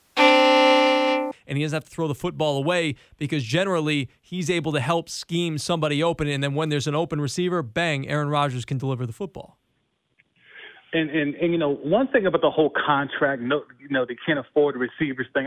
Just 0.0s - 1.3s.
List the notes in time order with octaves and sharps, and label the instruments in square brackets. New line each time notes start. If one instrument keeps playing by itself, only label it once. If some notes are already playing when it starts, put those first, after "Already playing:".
[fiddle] C4 D4